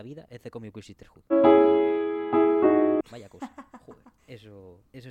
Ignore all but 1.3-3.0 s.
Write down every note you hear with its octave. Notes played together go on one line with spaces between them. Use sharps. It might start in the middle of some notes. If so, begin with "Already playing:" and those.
Already playing: C#4 E4
E4 G#4
E4 G#4
D#4 F#4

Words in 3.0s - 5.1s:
Vaya cosa. Joder. Eso, eso